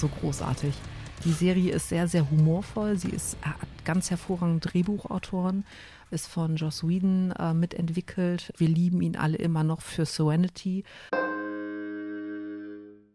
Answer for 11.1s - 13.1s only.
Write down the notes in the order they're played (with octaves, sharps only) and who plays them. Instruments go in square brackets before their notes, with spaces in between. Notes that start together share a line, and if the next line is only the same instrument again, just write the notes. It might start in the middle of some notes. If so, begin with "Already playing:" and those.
[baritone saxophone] G#2 [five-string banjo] C5